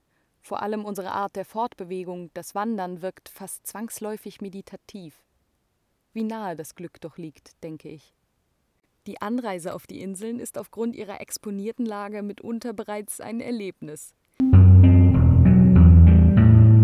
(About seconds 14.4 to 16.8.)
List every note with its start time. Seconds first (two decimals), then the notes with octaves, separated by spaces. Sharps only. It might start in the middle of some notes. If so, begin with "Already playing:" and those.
Already playing: C4
14.53 F#2
14.83 C4
15.14 E1
15.45 F#3
15.75 E2
16.07 G3
16.37 A2